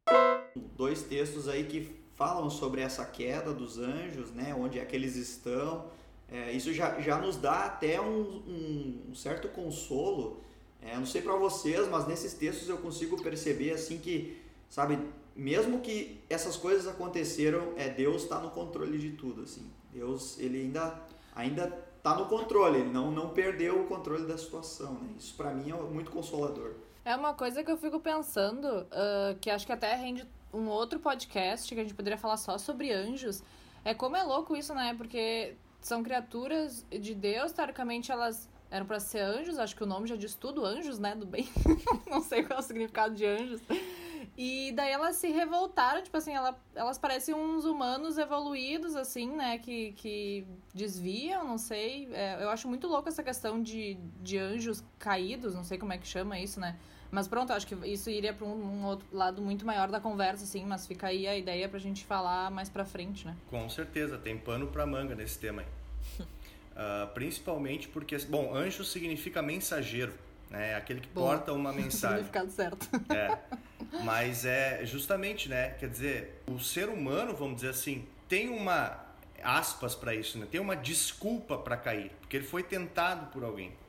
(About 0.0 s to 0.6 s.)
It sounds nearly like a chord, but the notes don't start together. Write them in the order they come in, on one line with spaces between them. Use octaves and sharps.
E5 B3 C5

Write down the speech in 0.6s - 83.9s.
dois textos aí que falam sobre essa queda dos anjos, né, onde é que eles estão. É, isso já, já nos dá até um, um, um certo consolo. É, não sei para vocês, mas nesses textos eu consigo perceber assim que, sabe, mesmo que essas coisas aconteceram, é Deus está no controle de tudo, assim. Deus, ele ainda ainda está no controle, ele não não perdeu o controle da situação, né? Isso para mim é muito consolador. É uma coisa que eu fico pensando, uh, que acho que até rende um outro podcast que a gente poderia falar só sobre anjos. É como é louco isso, né? Porque são criaturas de Deus, teoricamente elas eram para ser anjos, acho que o nome já diz tudo, anjos, né, do bem. não sei qual é o significado de anjos. E daí elas se revoltaram, tipo assim, ela, elas parecem uns humanos evoluídos, assim, né? Que, que desviam, não sei. É, eu acho muito louco essa questão de, de anjos caídos, não sei como é que chama isso, né? Mas pronto, eu acho que isso iria para um, um, outro lado muito maior da conversa, assim, mas fica aí a ideia pra gente falar mais pra frente, né? Com certeza, tem pano pra manga nesse tema aí. uh, principalmente porque, bom, anjo significa mensageiro né? Aquele que Bom, porta uma mensagem. Significado certo. É. Mas é justamente, né? Quer dizer, o ser humano, vamos dizer assim, tem uma aspas para isso, né? Tem uma desculpa para cair, porque ele foi tentado por alguém.